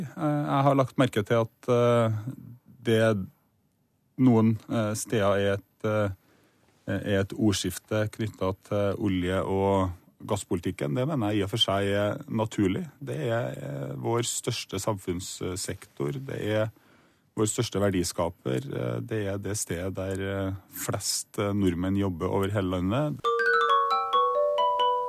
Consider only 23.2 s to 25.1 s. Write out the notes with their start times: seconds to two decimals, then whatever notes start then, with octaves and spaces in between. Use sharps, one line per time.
23.24 A#4 D6
23.39 G6
23.46 A#4 F#6
23.53 E6
23.61 D6
23.68 C#5 C#6
23.91 G5 E6
24.13 B4 C#6
24.35 D5
24.58 E5 B5
24.79 B4 B5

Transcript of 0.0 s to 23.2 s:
Jeg har lagt merke til at det noen steder er et, er et ordskifte knytta til olje- og gasspolitikken, det mener jeg i og for seg er naturlig. Det er eh, vår største samfunnssektor. Det er vår største verdiskaper. Eh, det er det stedet der eh, flest nordmenn jobber over hele landet.